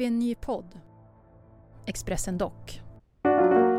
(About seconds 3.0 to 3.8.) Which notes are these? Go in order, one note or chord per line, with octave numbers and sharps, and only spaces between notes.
D4 F#4
F#3 F4
A#3 F#4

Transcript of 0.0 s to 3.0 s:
en ny podd. Expressen Dock.